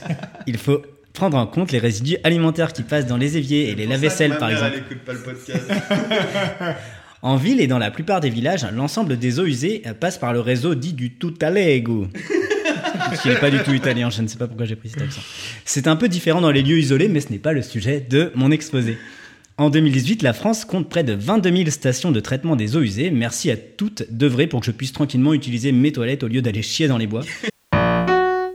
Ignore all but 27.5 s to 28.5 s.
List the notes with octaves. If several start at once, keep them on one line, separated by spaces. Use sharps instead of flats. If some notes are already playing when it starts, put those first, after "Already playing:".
A#1
F#4